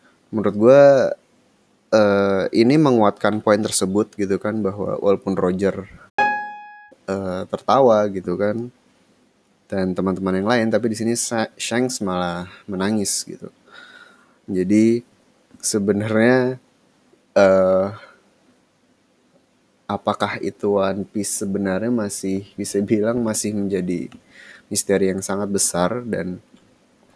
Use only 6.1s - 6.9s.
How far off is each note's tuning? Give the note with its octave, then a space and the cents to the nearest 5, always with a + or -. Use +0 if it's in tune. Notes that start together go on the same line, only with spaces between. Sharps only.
G#5 +5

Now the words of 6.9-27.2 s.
uh, tertawa gitu kan dan teman-teman yang lain, tapi di sini Shanks malah menangis gitu. Jadi sebenarnya uh, apakah itu One Piece sebenarnya masih bisa bilang masih menjadi misteri yang sangat besar dan